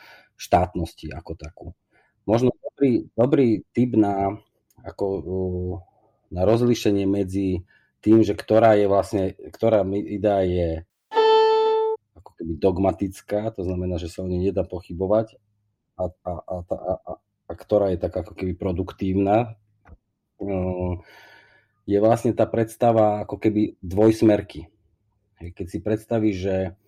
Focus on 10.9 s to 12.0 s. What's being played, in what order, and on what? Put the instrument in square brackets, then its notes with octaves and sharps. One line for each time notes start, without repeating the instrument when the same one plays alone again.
[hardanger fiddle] A4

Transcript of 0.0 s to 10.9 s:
štátnosti ako takú. Možno dobrý, dobrý typ na, ako, uh, na rozlíšenie medzi tým, že ktorá je vlastne, ktorá idea je